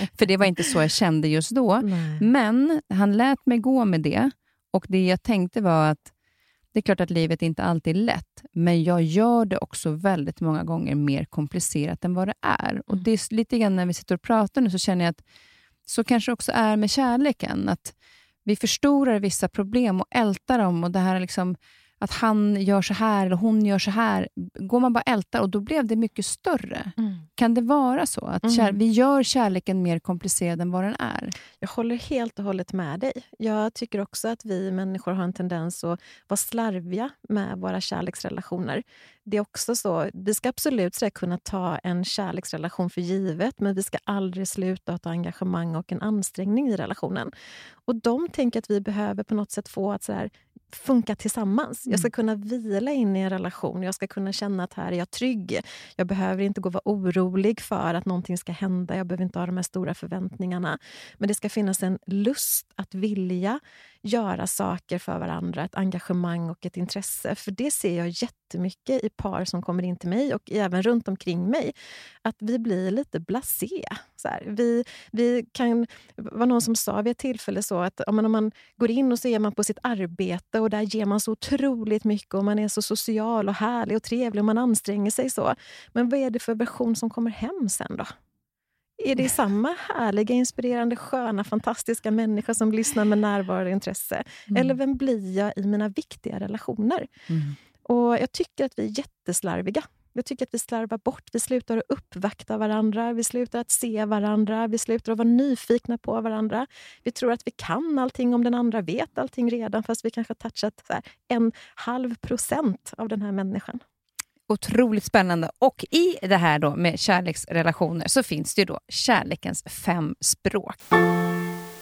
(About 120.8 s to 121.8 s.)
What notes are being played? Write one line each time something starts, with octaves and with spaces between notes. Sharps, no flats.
F3 A4 C#6 A6